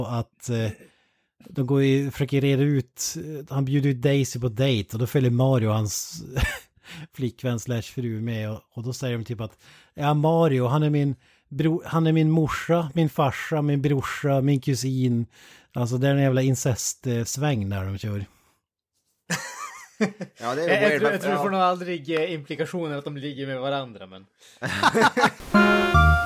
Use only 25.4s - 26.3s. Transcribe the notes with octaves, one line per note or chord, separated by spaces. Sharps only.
F#3 G#3 F4 F6
D#2 F5 D6